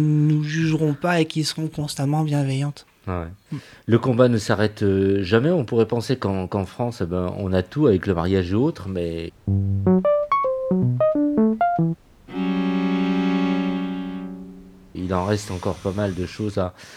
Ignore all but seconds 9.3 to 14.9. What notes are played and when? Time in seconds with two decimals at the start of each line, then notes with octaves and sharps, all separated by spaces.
9.48 G2
9.87 F#3
10.05 D5
10.32 C#6
10.44 C5
10.71 F#3
10.82 B2
11.01 D#5
11.15 D4
11.38 A3
11.61 F5
11.79 E3
12.30 F#3 G3 C#4